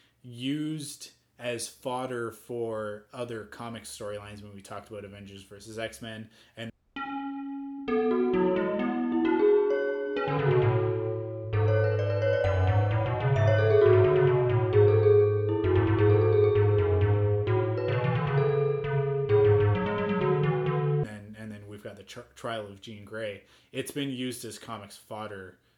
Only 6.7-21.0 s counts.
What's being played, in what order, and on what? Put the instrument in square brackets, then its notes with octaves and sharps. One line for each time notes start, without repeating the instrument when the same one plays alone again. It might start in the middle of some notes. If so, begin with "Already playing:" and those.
[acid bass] C#4
[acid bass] B3 [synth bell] A4
[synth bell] F#4
[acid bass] F#3 [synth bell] E4
[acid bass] G#3
B3
[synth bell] E4
[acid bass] D4 [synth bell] F#4
[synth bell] G#4
C#5
[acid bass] C#4 [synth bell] B4
[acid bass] D3 [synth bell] A4
[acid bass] C#3
[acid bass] B2 [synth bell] F#4
[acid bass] A2
[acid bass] G#2 [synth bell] A4
[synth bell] C#5
B4
D5
B4
C#5
D5
[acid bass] F#2 [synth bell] F#5
[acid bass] G#2
A2
B2
C#3
[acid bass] G#2 [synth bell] E5
[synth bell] C#5
A4
G#4
[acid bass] A2 [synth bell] F#4
[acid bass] G#2
D3
C#3
B2
A2
[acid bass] G#2 [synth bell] G#4
[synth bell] A4
G#4
E4
[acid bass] F#2 [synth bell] F#4
[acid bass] G#2 [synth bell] E4
[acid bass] G#2 [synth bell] F#4
[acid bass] G#2 [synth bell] G#4
[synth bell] A4
A4
G#4
G#4
[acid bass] G#2
F#2
G#2
[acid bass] A2 [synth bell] F#4
[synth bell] B4
[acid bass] C#3
B2
E3
D3
C#3
[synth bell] A4
[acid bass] C#3
[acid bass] A2 [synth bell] G#4
[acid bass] G#2
G#2
F#3
G#3
F#3
F#3
[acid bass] D3 [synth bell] F#4
[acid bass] E3
D3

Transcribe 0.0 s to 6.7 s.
used as fodder for other comic storylines when we talked about Avengers versus X-Men and